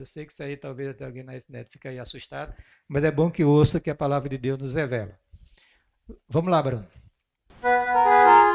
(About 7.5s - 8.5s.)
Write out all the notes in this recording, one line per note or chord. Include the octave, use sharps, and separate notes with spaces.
B3 B4
B3 B4
A#4
G#4
B4
F4 A#4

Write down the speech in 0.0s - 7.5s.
Eu sei que isso aí talvez até alguém na internet fique aí assustado, mas é bom que ouça que a palavra de Deus nos revela. Vamos lá, Bruno